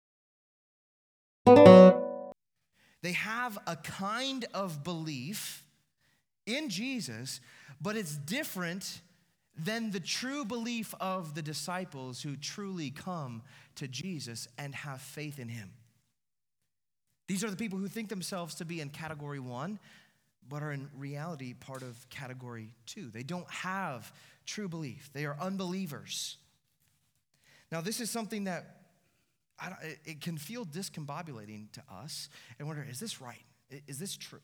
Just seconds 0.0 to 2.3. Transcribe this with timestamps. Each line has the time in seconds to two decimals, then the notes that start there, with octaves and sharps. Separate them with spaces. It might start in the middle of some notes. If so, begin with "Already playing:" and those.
1.47 B3
1.56 D4
1.66 F#3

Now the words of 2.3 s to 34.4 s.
They have a kind of belief in Jesus, but it's different than the true belief of the disciples who truly come to Jesus and have faith in him. These are the people who think themselves to be in category one, but are in reality part of category two. They don't have true belief, they are unbelievers. Now, this is something that it can feel discombobulating to us and wonder is this right? Is this true?